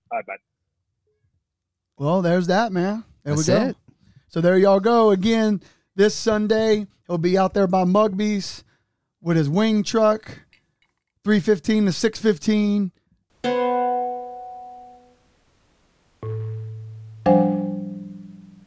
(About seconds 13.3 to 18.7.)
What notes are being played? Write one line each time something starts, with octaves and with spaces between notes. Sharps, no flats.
B3 C5 F#5 G#5
A2
F3 G3 D4 C5 F#5 G#5